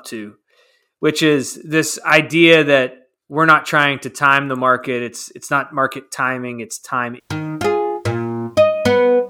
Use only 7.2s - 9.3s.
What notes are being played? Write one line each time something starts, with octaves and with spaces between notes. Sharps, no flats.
D#3
F4 G#4
A#2
D#5
B3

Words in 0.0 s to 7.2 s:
to, which is this idea that we're not trying to time the market. It's it's not market timing, it's time